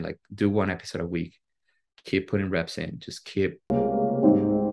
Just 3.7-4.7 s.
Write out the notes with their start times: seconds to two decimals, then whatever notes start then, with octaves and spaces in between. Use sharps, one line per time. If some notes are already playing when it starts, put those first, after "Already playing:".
Already playing: C#2 C3 G3 A#3 C#4
4.23 G#2 G3 C4 D#4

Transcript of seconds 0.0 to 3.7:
Like do one episode a week. Keep putting reps in. Just keep